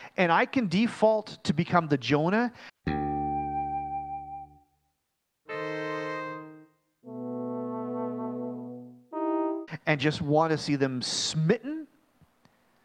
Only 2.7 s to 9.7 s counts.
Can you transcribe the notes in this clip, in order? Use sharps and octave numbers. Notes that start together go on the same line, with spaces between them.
D2 G5
D#3 A4 C5 D#5
B2 A3 B3
D#4 E4 G4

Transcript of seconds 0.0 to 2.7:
and I can default to become the Jonah